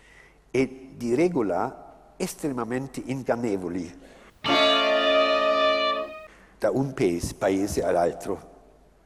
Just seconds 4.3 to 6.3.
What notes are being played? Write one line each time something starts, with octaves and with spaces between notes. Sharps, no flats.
A3 C#4 F4 D5 D#5